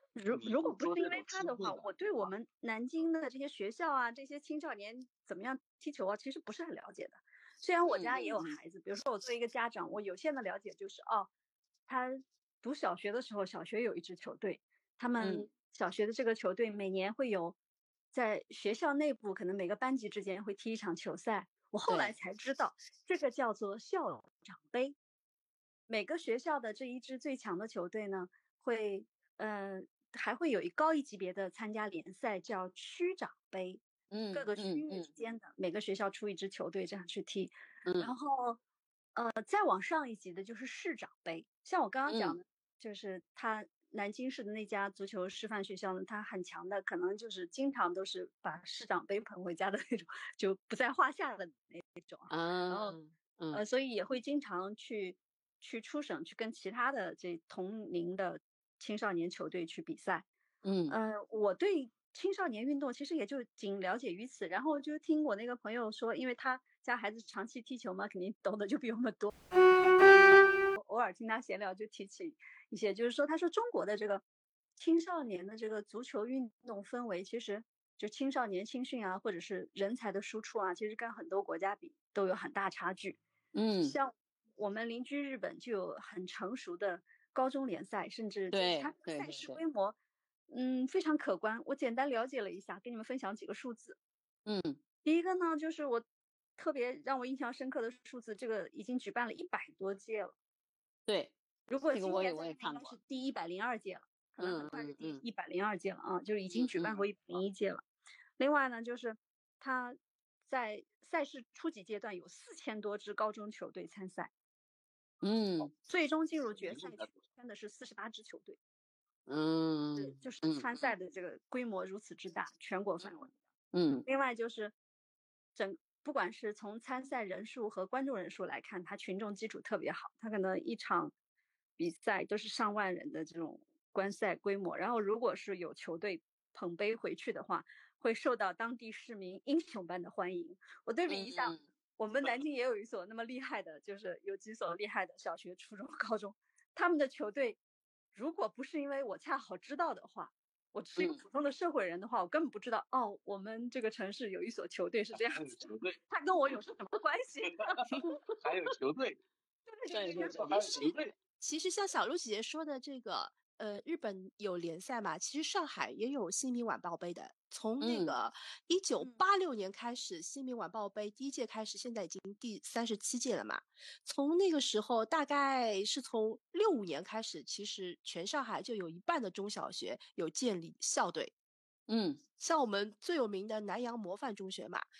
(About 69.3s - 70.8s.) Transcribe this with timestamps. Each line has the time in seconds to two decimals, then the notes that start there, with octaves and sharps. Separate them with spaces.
69.53 F#4
70.01 G4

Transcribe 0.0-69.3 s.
如如果不是因为他的话，我对我们南京的这些学校啊，这些青少年怎么样踢球啊，其实不是很了解的。虽然我家也有孩子，比如说我作为一个家长，我有限的了解就是，哦，他读小学的时候，小学有一支球队，他们小学的这个球队每年会有在学校内部，可能每个班级之间会踢一场球赛。我后来才知道，这个叫做校长杯。每个学校的这一支最强的球队呢，会，呃。还会有一高一级别的参加联赛，叫区长杯。嗯，各个区域之间的每个学校出一支球队这样去踢。然后，呃，再往上一级的就是市长杯。像我刚刚讲的，就是他南京市的那家足球师范学校呢，它很强的，可能就是经常都是把市长杯捧回家的那种， 就不在话下的那种。啊，然后，呃，所以也会经常去去出省去跟其他的这同龄的。青少年球队去比赛，嗯呃，我对青少年运动其实也就仅了解于此。然后就听我那个朋友说，因为他家孩子长期踢球嘛，肯定懂得就比我们多。